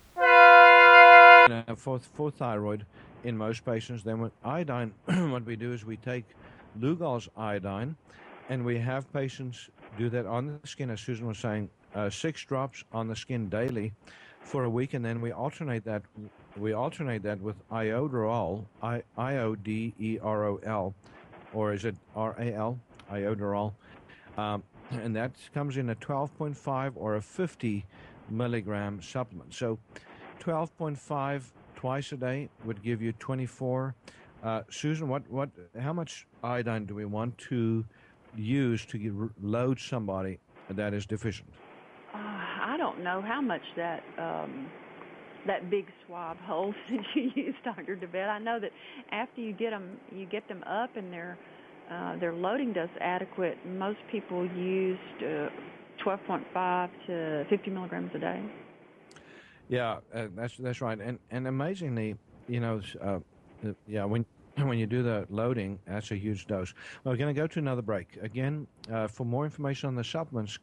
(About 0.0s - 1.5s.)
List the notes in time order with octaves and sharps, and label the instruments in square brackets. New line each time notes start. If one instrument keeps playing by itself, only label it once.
[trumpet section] F4 B4 F5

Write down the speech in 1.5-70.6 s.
know, for, for thyroid in most patients. Then with iodine, what we do is we take Lugol's iodine, and we have patients do that on the skin, as Susan was saying, uh, six drops on the skin daily for a week, and then we alternate that. We alternate that with ioderol, I I O D E R O L, or is it R A L? Ioderol, um, and that comes in a 12.5 or a 50 milligram supplement. So, 12.5 twice a day would give you 24. Uh, Susan, what, what, how much iodine do we want to use to get, load somebody that is deficient? Uh, I don't know how much that um, that big swab holds that you use, Dr. DeVette. I know that after you get them, you get them up and their uh, their loading does adequate. Most people used uh, 12.5 to 50 milligrams a day. Yeah, uh, that's that's right, and and amazingly, you know, uh, yeah, when when you do the loading, that's a huge dose. Well, we're going to go to another break. Again, uh, for more information on the supplements,